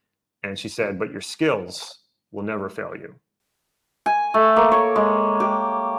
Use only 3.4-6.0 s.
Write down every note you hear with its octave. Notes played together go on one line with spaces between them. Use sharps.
G#5
A3
A#3
C#5
G#3
G4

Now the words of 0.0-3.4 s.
and she said but your skills will never fail you.